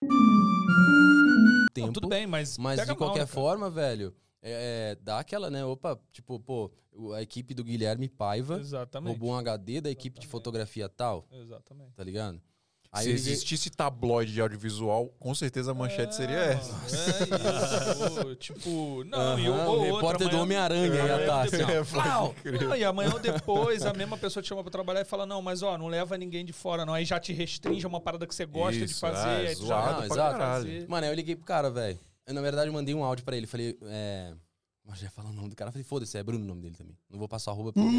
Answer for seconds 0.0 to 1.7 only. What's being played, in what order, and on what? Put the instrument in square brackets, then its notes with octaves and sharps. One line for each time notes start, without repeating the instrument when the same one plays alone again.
[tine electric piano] C#4
[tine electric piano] B3 [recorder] D6
[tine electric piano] A3
G#3
F#3
[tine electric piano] F3 [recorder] F6
[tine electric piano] F#3
D4
[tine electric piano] B3 [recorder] F#6
[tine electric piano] A3
[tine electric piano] B3 [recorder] F#6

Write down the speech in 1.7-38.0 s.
tempo. Não, tudo bem, mas. Mas pega de mal, qualquer né, forma, velho, é, é, dá aquela, né? Opa, tipo, pô, a equipe do Guilherme Paiva Exatamente. roubou um HD da equipe de fotografia tal, Exatamente. tá ligado? Aí Se liguei- existisse tabloide de audiovisual, com certeza a manchete seria essa. É isso. tipo, não, e ou o outra, repórter do Homem-Aranha ia Amanhã tá assim! Não, e amanhã ou depois a mesma pessoa te chama pra trabalhar e fala: Não, mas ó, não leva ninguém de fora, não. Aí já te restringe a uma parada que você gosta de Isso, fazer. ah, aí zoado não pra pode caralho. fazer. Mano, aí eu liguei pro cara, velho. Eu, na verdade, mandei um áudio pra ele. Falei, é. Mas já ia falar o nome do cara. Falei, foda-se, é Bruno o nome dele também. Não vou passar o arroba pro